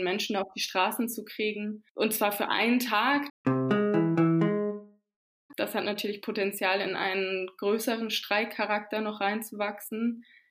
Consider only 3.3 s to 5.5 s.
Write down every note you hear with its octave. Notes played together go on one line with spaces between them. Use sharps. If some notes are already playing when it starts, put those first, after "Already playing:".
C3
G#3
E3
E3
G#3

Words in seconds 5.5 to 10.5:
Das hat natürlich Potenzial, in einen größeren Streikcharakter noch reinzuwachsen.